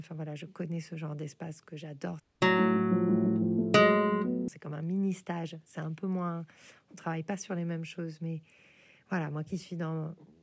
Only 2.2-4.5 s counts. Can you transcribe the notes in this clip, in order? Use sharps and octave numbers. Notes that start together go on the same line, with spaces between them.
A2 F#3
A2
A2
F3
A2
A2
F3
A3
F#3 G#3
F#3
F#3
B3